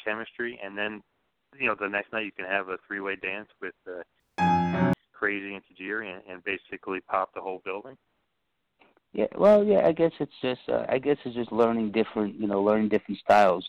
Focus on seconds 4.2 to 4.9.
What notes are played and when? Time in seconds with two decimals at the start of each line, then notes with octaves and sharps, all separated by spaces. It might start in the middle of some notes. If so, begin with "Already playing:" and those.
4.38 F2 G#5
4.73 C3 F#3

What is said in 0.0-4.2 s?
chemistry, and then you know the next night you can have a three way dance with uh,